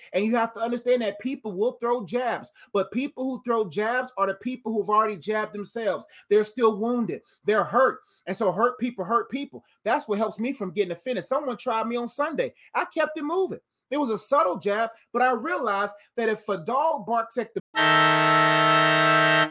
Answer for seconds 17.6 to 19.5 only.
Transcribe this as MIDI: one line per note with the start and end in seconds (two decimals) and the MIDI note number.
17.76 19.43 51
17.76 19.43 69
17.76 19.43 76
17.76 19.43 82
17.76 19.43 91